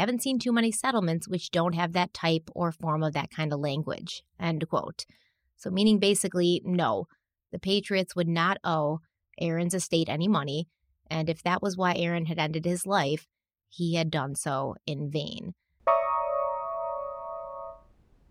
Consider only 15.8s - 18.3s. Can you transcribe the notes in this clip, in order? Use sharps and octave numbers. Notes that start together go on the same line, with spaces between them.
C#5 D5 E5 A#5 C#6 D#6